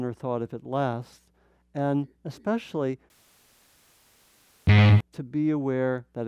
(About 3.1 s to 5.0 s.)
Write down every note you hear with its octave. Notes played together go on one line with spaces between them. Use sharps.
G#2